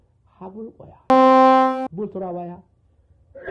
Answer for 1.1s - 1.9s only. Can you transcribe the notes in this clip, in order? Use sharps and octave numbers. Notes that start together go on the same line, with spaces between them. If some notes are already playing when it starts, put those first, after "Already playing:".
Already playing: C4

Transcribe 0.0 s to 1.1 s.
하불고야.